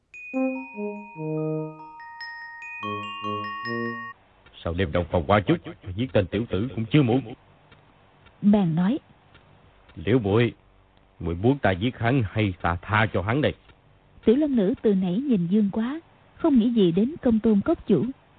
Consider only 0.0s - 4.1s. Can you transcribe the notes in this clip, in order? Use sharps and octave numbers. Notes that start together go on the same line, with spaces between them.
D#7
C4 D#7
A#5
G#3 A#5
D#7
D#3 A#5
D#6
A#5
A#5
A#6
A#6
A#6
D#7
G#2 C#6
F7
G#2 C#6
A#6
A#2 A#6
A#6